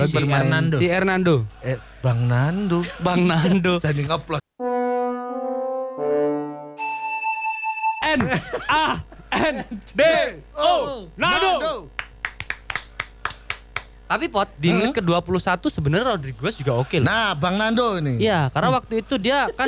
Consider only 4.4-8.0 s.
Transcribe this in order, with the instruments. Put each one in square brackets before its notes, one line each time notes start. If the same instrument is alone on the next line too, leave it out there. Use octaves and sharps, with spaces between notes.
[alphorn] B3
C4
D3
[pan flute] A5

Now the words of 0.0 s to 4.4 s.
Baik si bermain. Hernando. Si Hernando. Eh, Bang Nando. Bang Nando. Tadi ngeplos.